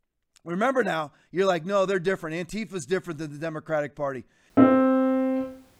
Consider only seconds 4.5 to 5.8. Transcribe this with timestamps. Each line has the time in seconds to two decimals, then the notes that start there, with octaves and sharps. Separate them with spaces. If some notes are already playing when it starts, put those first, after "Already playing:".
4.57 C4